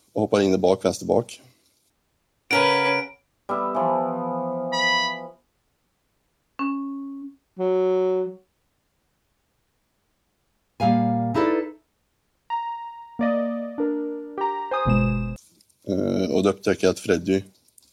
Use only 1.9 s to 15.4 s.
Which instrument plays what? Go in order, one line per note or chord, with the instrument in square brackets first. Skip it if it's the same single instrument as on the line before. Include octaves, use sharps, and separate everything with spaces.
[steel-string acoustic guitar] C#3 A#4 F#5 [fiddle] C#4 B4 [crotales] D7
[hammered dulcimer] G3 B3 E5
E3 F3
[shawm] B5
[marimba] C#4
[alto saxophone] F#3
[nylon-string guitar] A#2 G3 F5 G#5
D#4 E4 A4 B4 D5
[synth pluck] A#5
A#3 D5 D#5
D4 A#4
G4 A#5
C5 G#5 D#6
G1 B2 G#3 E7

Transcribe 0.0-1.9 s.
och hoppar in i bak, vänster bak.